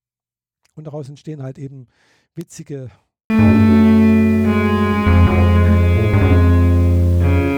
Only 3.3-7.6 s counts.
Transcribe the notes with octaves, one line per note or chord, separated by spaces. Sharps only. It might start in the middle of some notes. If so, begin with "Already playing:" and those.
Already playing: A3
G#2
F#2
G2
F#2
G#3
F2
F#2
F2
G#3
A2
G#2
G2
F#2
F2
C#3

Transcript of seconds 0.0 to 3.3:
Und daraus entstehen halt eben witzige